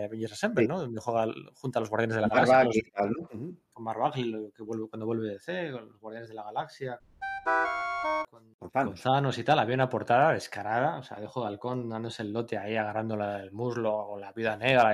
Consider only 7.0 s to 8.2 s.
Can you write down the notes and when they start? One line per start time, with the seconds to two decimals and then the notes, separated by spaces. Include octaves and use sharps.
7.22 G5
7.46 E4 G4 B4
7.64 F5 C#6
8.04 D#4 C#6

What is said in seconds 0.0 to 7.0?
Avengers Assemble, sí. ¿no? Donde juega junto a los Guardianes de la Galaxia. Los, con Mark Bagley, que vuelve, cuando vuelve de C, con los Guardianes de la Galaxia,